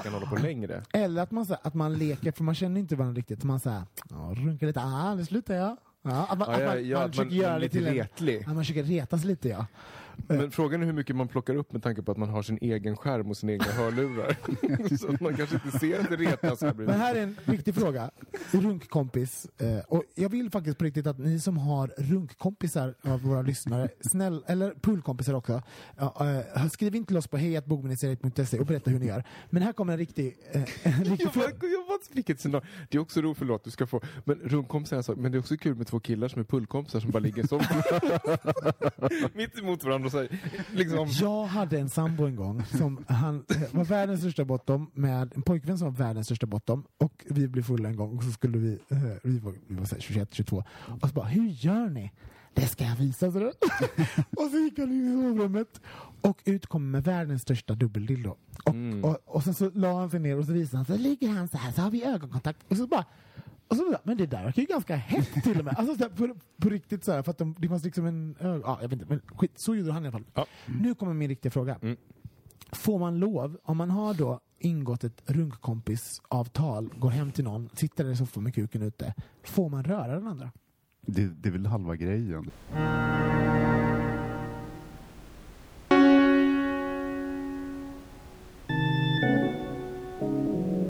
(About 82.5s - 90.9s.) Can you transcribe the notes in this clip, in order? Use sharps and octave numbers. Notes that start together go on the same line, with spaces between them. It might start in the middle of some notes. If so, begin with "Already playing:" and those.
A#1 D#3
C#4 F#4
C3 D#3 A5 A6
C3 A3 B3 C#4 F#5
F#4
C#3 G#3 D#4
E3 F#3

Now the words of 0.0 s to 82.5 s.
kan hålla på längre? Eller att man, så, här- att man leker, för man känner inte varandra riktigt. Man ja, runkar lite, ah, nu slutar jag. Ja, att man, Ja, att ja, man, ja, man att försöker man- göra lite en, retlig. Man försöker retas lite ja. Men frågan är hur mycket man plockar upp med tanke på att man har sin egen skärm och sina egna hörlurar. så man kanske inte ser att det retas här bredvid. Men här är en viktig fråga. Runkkompis. Eh, och jag vill faktiskt på riktigt att ni som har runkkompisar av våra lyssnare, snäll, eller poolkompisar också, eh, skriv in till oss på hejatbogministeriet.se och berätta hur ni gör. Men här kommer en riktig, eh, en riktig Jag fråga. jag bara, vilket scenario. Det är också roligt, förlåt, du ska få. Men rundkompisar är en sak, men det är också kul med två killar som är pullkompisar som bara ligger som mitt emot varandra och säger liksom. Jag hade en sambo en gång som han eh, var världens största bottom med en pojkvän som var världens största bottom och vi blev fulla en gång och så skulle vi, eh, vi var, vi var så här 21, 22 och så bara, hur gör ni? Det ska jag visa, så och så gick han in i sovrummet och ut kom med världens största dubbeldildo. Och, och, och sen så la han sig ner och så visade han, så ligger han så här, så har vi ögonkontakt och så bara och så, men det där verkar ju ganska hett till och med. Alltså, så här, på, på riktigt så här, för att de, det fanns liksom en, ja, jag vet inte, men skit, så gjorde han i alla fall. Ja. Nu kommer min riktiga fråga. Får man lov, om man har då ingått ett runkkompisavtal, går hem till någon, sitter där i soffan med kuken ute, får man röra den andra? Det, det är väl halva grejen.